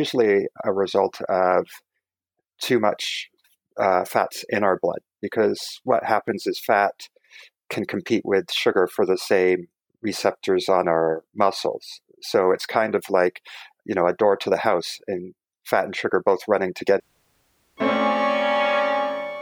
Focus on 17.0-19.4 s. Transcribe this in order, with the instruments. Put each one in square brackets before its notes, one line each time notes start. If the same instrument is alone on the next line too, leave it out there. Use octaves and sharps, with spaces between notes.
[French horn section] F2 C#4 [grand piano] A3 C4 C5 [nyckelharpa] D5 C#6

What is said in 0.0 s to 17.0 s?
usually a result of too much uh, fats in our blood because what happens is fat can compete with sugar for the same receptors on our muscles. So it's kind of like, you know, a door to the house and fat and sugar both running to get